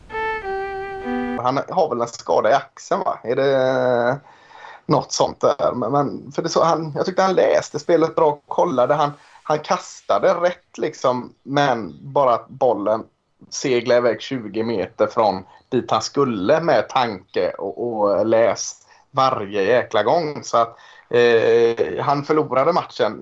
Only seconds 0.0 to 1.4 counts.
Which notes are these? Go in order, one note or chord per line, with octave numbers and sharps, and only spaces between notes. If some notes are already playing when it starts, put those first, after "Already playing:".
A4
G4
B3 G4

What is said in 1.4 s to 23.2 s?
han har väl en skada i axeln va? Är det något sånt där? Men, men för det så, han, jag tyckte han läste spelet bra, kollade, han, han kastade rätt liksom men bara att bollen seglade iväg 20 meter från dit han skulle med tanke och, och läs varje jäkla gång. Så att eh, han förlorade matchen,